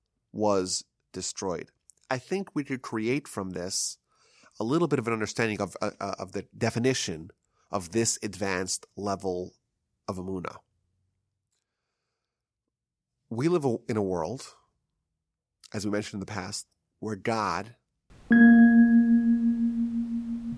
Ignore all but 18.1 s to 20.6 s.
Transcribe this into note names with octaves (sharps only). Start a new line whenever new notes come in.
A#3 G#6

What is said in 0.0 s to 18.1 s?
was destroyed. I think we could create from this a little bit of an understanding of, uh, uh of the definition of this advanced level of Amuna. We live in a world, as we mentioned in the past, where God